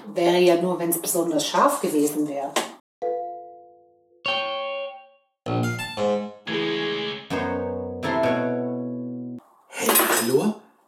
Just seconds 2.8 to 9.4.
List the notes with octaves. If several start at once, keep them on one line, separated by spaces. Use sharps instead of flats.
F4 A4 B4 F5
C#5 G5
A#1
F5
A5
G#2
C#3 E3 G#3 A3 G#4 G#6
F#2 B3 D#4 C5 C#5
C3 A3 E4 A5 A#5 C6
B2 C#5 F#5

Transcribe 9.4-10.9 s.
Hey, hallo?